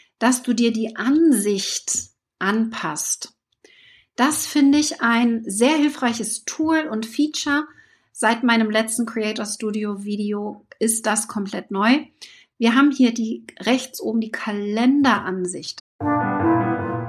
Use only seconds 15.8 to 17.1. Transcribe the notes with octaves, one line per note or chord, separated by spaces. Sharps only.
A#2 D4
G3 B3
A#2 E4
G3 B3
A#2 F4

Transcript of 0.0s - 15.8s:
dass du dir die Ansicht anpasst. Das finde ich ein sehr hilfreiches Tool und Feature. Seit meinem letzten Creator Studio Video ist das komplett neu. Wir haben hier die rechts oben die Kalenderansicht.